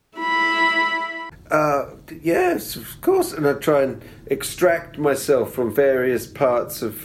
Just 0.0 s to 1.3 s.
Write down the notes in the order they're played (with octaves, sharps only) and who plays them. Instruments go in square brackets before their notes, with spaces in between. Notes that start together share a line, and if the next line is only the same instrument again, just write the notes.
[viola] E4 B5